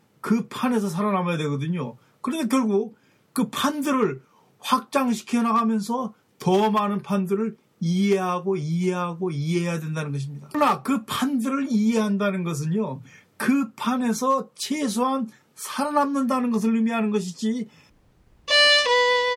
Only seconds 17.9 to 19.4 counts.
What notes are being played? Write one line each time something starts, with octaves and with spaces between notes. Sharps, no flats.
D5
B4